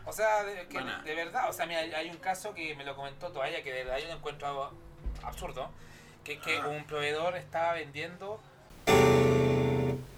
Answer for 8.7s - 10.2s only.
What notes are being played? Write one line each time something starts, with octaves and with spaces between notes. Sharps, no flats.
E2 G2 C3 F#3 A3 D4